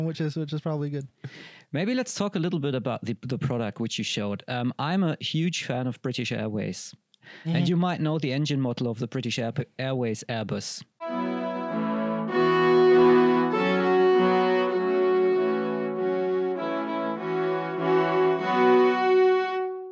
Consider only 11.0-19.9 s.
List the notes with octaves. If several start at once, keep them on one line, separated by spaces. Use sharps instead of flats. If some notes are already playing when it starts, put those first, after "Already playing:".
Already playing: E4
F#3 B3
E3 A3 C#4
E3 B3 F#4
E3 B3
F#3 C#4 A4
F#4
F#3 B3
F#3 A3 C#4 F#4
E3 A3 C#4
F#3 C#4 F#4
E3 A3 C#4 E4
E4
E3 C#4 F#4
E3 C#4 F#4
F#3 B3 F#4